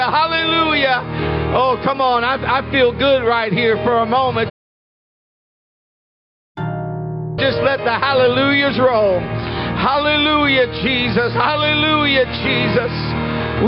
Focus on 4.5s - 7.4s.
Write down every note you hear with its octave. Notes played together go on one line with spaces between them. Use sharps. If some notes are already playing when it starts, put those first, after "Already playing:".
A#1 D#3 F#3 F5 A5